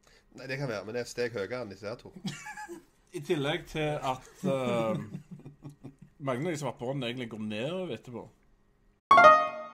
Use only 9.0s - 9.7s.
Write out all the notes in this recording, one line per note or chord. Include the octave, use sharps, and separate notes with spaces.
C#6
F5
D#5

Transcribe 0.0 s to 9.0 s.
Nei, Det kan være, men det er et steg høyere enn disse her to. i tillegg til at uh, mange av de som har på den, egentlig går nedover etterpå.